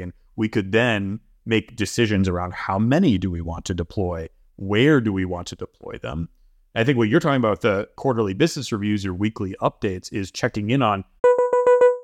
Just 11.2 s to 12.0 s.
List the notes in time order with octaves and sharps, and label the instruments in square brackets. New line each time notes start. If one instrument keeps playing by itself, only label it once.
[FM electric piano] B4
B4
B4
B4
B4